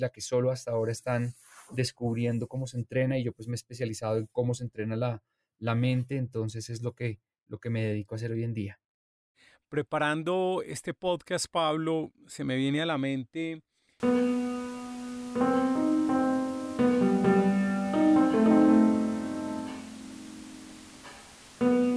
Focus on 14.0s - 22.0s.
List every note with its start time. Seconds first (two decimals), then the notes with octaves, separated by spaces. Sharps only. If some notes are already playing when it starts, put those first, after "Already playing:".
14.03 B3
15.35 B3
15.41 C4
15.75 D#4
16.09 C4
16.79 B3
17.01 G3
17.24 G3
17.93 D#4
18.16 C4
18.33 A3
18.46 D#4
18.51 C4
18.68 A3
21.61 B3